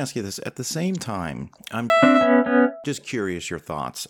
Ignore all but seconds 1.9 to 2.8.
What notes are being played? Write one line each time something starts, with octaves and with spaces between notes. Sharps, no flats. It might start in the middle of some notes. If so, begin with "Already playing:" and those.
Already playing: E5
C4 D4
B3 C#4
B3 C#4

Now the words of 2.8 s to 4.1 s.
just curious your thoughts